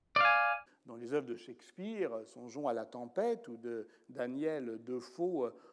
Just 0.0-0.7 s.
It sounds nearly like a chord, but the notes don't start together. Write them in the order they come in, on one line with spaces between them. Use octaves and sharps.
D5 F5 G#5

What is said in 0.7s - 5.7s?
Dans les œuvres de Shakespeare, songeons à La Tempête ou de Daniel Defoe,